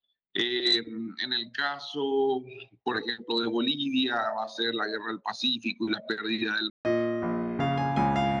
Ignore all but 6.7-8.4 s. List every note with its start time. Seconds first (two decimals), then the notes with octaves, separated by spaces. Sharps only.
6.85 A#2 D#5
7.22 A#1
7.59 C#3 F5
7.77 G#5
7.96 C#2 G#5
8.16 F5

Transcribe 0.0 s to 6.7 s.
Eh, en el caso, por ejemplo, de Bolivia, va a ser la guerra del Pacífico y la pérdida del